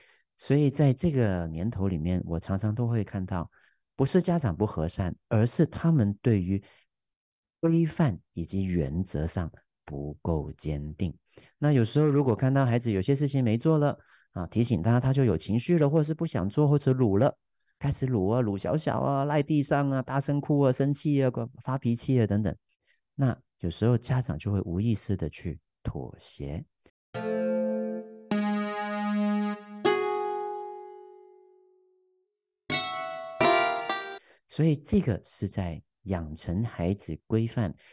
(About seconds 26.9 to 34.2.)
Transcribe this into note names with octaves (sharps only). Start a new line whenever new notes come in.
F3 A3
G#3
F#4 G#4 F#5
E5 F#5 C#6
E4 F4 G4 A#4
G4